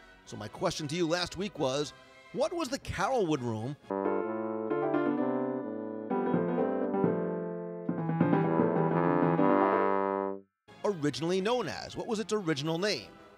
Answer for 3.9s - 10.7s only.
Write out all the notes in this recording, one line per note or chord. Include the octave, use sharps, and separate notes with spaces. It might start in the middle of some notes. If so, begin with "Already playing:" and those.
Already playing: G2
F4 A4
A2
D3 F4 A4
E4 G4
D4 F4
B3 D4
C3 B3 D4
A2
F2 G3 B3
B3
F3 A3
B3
G2 A3 C4
B3 D4
G3
F3 A3
F3
E3
E3
D3 F3
E3 G3
E2 E3 G3
F3 A3
E3 G3
F2 E3
D3
E3
G2 B3 D4
D4 F4
E4 G4
F4 A4